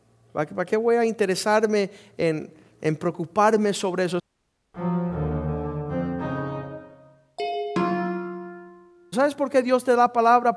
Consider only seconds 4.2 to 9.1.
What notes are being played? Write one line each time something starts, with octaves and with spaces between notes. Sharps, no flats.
F3 F#3
D#2 D3
D3
F2 C4
C#3 D#4
G#4 F5
F#3 F4